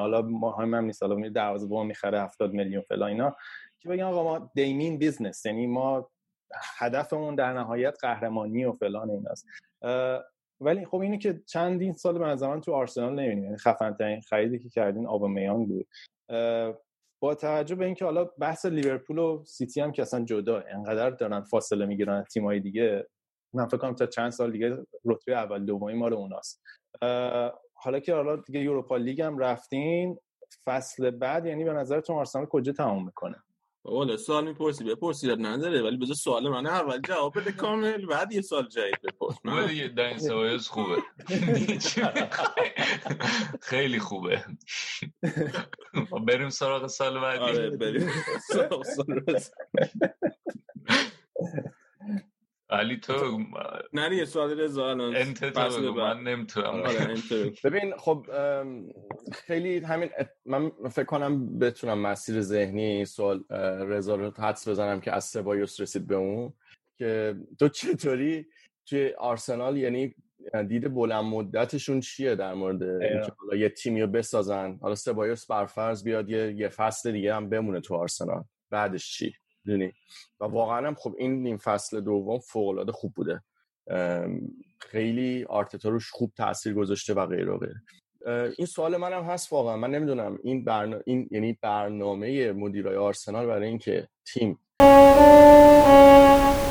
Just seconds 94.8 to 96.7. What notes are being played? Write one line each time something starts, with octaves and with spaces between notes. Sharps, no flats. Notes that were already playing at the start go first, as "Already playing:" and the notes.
Already playing: C#4
D4
C#4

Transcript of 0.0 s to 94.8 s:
حالا مهم هم نیست. حالا میره دروازه‌بان می‌خره 70 میلیون فلان اینا. که بگن آقا ما they mean business یعنی ما هدفمون در نهایت قهرمانی و فلان ایناست. ولی خب اینو که چندین سال به نظر من تو آرسنال نمی‌بینیم. یعنی خفن ترین خریدی که کردین اوبامیانگ بود. با توجه به اینکه حالا بحث لیورپول و سیتی هم که اصلا جدا انقدر دارن فاصله می‌گیرن از تیمای دیگه من فکر کنم تا چند سال دیگه رتبه اول دومی ما رو اوناست حالا که حالا دیگه یوروپا لیگ هم رفتین فصل بعد یعنی به نظرتون آرسنال کجا تموم می‌کنه؟ والا سوال می‌پرسی بپرسی نداره ولی بذار سوال من اول جواب بده کامل بعد یه سال جدید بپرس. خوبه دیگه دنی سوایوس خوبه. خیلی خوبه. خب بریم سراغ سال بعدی. آره بریم سراغ سال. علی تو نه دیگه سوال رضا الان. من نمی‌تونم. آره. ببین خب خیلی همین من فکر کنم بتونم مسیر ذهنی این سوال رضا رو حدس بزنم که از سبایوس رسید به اون. که تو چطوری توی آرسنال یعنی دید بلند مدتشون چیه در مورد اینکه حالا یه تیمی رو بسازن؟ حالا سبایوس برفرض بیاد یه, یه فصل دیگه هم بمونه تو آرسنال. بعدش چی؟ دونی و واقعا هم خب این نیم فصل دوم فوق العاده خوب بوده. خیلی آرتتا روش خوب تاثیر گذاشته و غیره و این سوال منم هست واقعا. من نمی‌دونم این برنا... این یعنی برنامه مدیرای آرسنال برای اینکه تیم